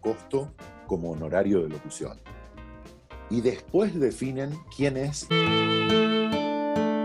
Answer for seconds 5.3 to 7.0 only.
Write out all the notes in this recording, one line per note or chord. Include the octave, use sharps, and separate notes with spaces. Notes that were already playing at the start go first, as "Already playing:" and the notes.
Already playing: E3 A4
A2
A3
D4
A3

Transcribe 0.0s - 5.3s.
costo como honorario de locución. Y después definen quién es